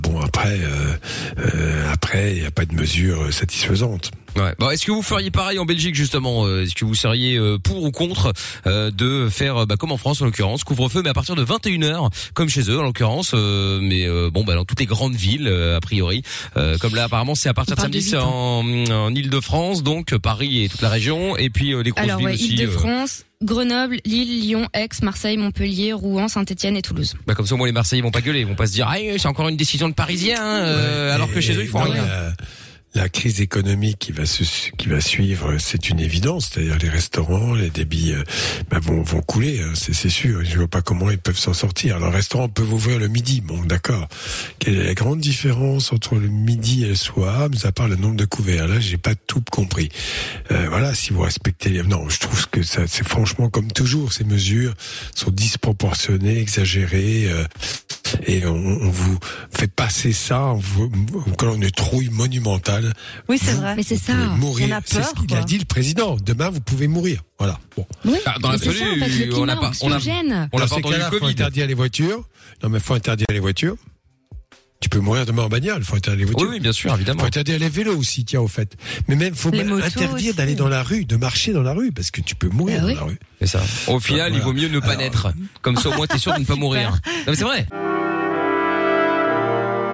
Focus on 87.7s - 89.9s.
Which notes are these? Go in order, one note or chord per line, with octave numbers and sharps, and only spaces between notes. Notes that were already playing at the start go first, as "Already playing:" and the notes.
Already playing: G2 E3 G3
F#4
G2 D3 G3 E4
A#2 G3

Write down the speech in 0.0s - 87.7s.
Bon, après, euh, euh, après, il n'y a pas de mesure euh, satisfaisante. Ouais. Bon, est-ce que vous feriez pareil en Belgique justement euh, Est-ce que vous seriez euh, pour ou contre euh, de faire euh, bah, comme en France en l'occurrence, couvre-feu mais à partir de 21h comme chez eux en l'occurrence euh, mais euh, bon bah dans toutes les grandes villes euh, a priori euh, comme là apparemment c'est à partir de samedi de en, en Île-de-France donc euh, Paris et toute la région et puis euh, les grosses Alors villes ouais, aussi euh, Île-de-France, Grenoble, Lille, Lyon, Aix, Marseille, Montpellier, Rouen, Saint-Étienne et Toulouse. bah, comme ça au moins les Marseillais vont pas gueuler, ils vont pas se dire ah c'est encore une décision de Parisiens euh, Ouais, alors que chez eux ils font non, rien. La, la crise économique qui va se, qui va suivre, c'est une évidence. C'est-à-dire les restaurants, les débits bah, vont, vont couler, hein, c'est sûr. Je vois pas comment ils peuvent s'en sortir. Alors, restaurant peut ouvrir le midi, bon, d'accord. Quelle est la grande différence entre le midi et le soir, mis à part le nombre de couverts? Là, j'ai pas tout compris. Euh, voilà, si vous respectez les... Non, je trouve que ça, c'est franchement comme toujours, ces mesures sont disproportionnées, exagérées. euh, et on, on vous fait passer ça en vous collant une trouille monumentale. Oui, c'est vrai. Mais c'est ça. mourir. On a C'est ce qu'il a dit le président. Demain, vous pouvez mourir. Voilà. Bon. Oui, Ah, dans en l'absolu, fait, le on n'a pas- on a-. On l'a Dans pas entendu le faut Covid. interdire les voitures. Non, mais faut interdire les voitures. Tu peux mourir demain en bagnole, faut interdire les Oui, voitures. oui, bien sûr, évidemment. Faut interdire les vélos aussi, tiens, au fait. Mais même, faut motos interdire d'aller dans la rue, de marcher dans la rue, parce que tu peux mourir Bah dans oui. la rue. C'est ça. Au final, Voilà. il vaut mieux ne pas Alors, naître. Comme ça, au moins, t'es sûr de ne pas mourir. Non, mais c'est vrai.